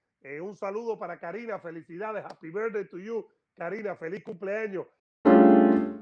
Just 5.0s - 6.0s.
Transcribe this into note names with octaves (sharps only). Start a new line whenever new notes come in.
G3 A3 C#4 D4 F4 G#4